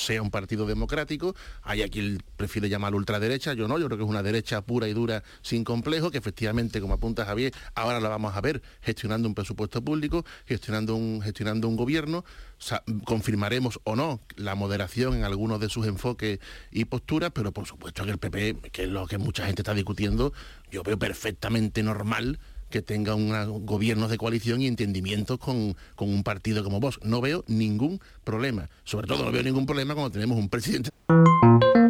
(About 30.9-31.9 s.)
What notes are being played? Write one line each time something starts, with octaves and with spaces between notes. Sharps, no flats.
E3
C6
A#2
C5
A#3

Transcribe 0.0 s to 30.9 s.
sea un partido democrático. Hay a quien prefiere llamar ultraderecha, yo no, yo creo que es una derecha pura y dura sin complejo, que efectivamente, como apunta Javier, ahora la vamos a ver gestionando un presupuesto público, gestionando un, gestionando un gobierno, confirmaremos o no la moderación en algunos de sus enfoques y posturas, pero por supuesto que el PP, que es lo que mucha gente está discutiendo, yo veo perfectamente normal que tenga una- gobiernos de coalición y entendimientos con, con un partido como vos. No veo ningún problema. Sobre todo no veo ningún problema cuando tenemos un presidente